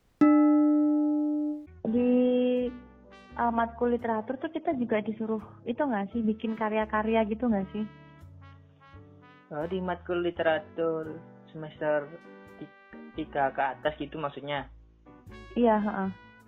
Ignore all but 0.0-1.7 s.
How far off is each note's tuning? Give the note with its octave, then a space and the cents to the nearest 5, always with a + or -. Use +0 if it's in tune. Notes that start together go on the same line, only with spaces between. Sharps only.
D4 +30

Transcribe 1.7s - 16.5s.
di uh, matkul literatur tuh kita juga disuruh itu nggak sih bikin karya-karya gitu nggak sih? Oh, di matkul literatur semester tiga ke atas gitu maksudnya iya uh.